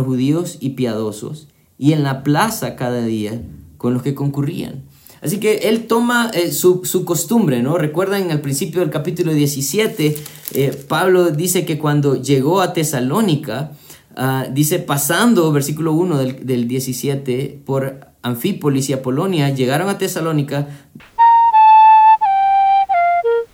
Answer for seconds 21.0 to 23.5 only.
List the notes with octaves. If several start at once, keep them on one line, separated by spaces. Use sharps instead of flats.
A#5
A5
A5
G5
G5
F5
A#4